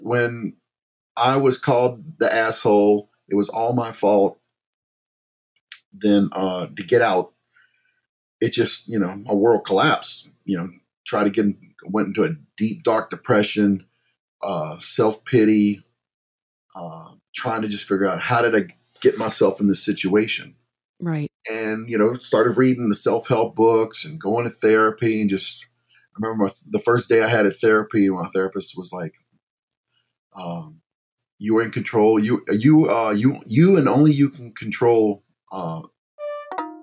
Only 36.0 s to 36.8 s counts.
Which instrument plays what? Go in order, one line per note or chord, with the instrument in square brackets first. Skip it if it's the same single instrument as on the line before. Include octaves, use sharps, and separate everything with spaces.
[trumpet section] D5
[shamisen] F#4
D#4 F4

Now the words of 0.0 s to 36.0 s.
when I was called the asshole, it was all my fault. Then uh, to get out, it just you know my world collapsed. You know, try to get went into a deep dark depression, uh, self pity, uh, trying to just figure out how did I get myself in this situation. Right. and you know started reading the self-help books and going to therapy and just i remember the first day i had a therapy my therapist was like um, you are in control. You you uh, you you and only you can control uh,